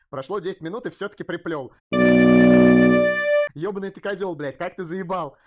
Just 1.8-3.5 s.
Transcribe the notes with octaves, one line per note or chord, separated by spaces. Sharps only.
B1 D5